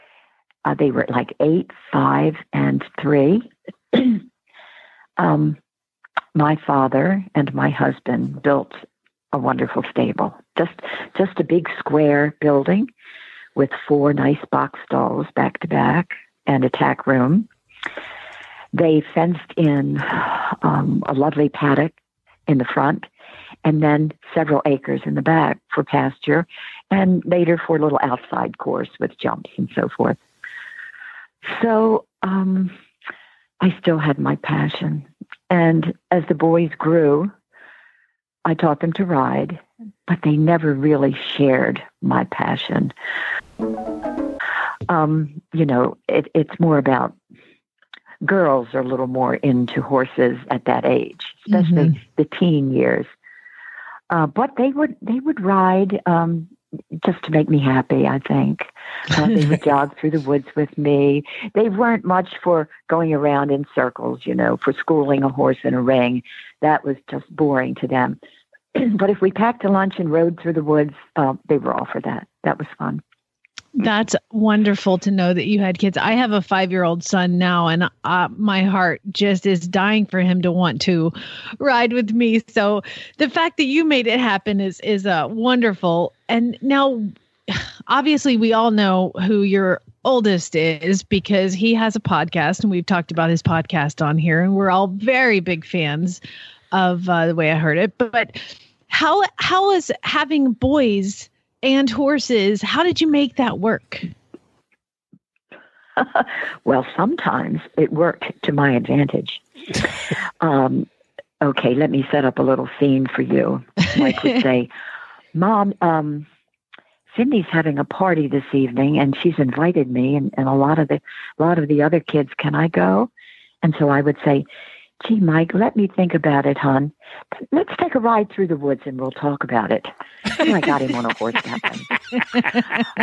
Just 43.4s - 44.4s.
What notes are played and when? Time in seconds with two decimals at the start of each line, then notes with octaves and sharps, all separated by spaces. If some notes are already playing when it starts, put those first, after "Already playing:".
43.59 A3 A#3 E4 A4 C#5
43.74 C#5 F#5
43.86 D#4 A4 E5
44.03 B3 D4 D#5 E5 G#5 G6
44.17 C#4 D#4 G#4 C5 C#5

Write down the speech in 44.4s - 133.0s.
Um, you know, it, it's more about girls are a little more into horses at that age, especially the teen years. Uh, but they would they would ride um, just to make me happy. I think uh, they would jog through the woods with me. They weren't much for going around in circles, you know, for schooling a horse in a ring. That was just boring to them. but if we packed a lunch and rode through the woods, uh, they were all for that. That was fun. That's wonderful to know that you had kids. I have a five year old son now, and uh, my heart just is dying for him to want to ride with me. So the fact that you made it happen is is uh, wonderful. And now, obviously, we all know who your oldest is because he has a podcast, and we've talked about his podcast on here, and we're all very big fans of uh, the way I heard it. But, but how how is having boys? And horses. How did you make that work? well, sometimes it worked to my advantage. um, okay, let me set up a little scene for you. Mike would say, Mom, um, Cindy's having a party this evening and she's invited me and, and a lot of the a lot of the other kids. Can I go? And so I would say, Gee, Mike, let me think about it, hon. Let's take a ride through the woods and we'll talk about it. And I got him on a horse that